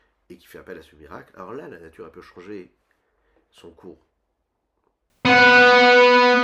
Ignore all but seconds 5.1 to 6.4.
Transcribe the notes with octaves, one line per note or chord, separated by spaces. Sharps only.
B3 F#5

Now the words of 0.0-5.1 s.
et qui fait appel à ce miracle, alors là, la nature a peut changer son cours.